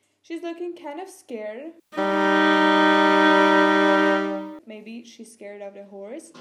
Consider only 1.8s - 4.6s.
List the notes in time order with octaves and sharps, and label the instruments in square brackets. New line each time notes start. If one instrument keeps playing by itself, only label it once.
[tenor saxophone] G3 [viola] D#4